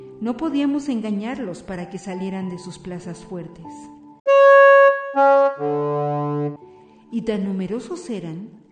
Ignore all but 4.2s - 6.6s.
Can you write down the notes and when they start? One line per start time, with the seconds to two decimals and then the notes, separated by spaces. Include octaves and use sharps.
4.27 C#5
5.16 C#4
5.58 D3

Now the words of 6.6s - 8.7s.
Y tan numerosos eran,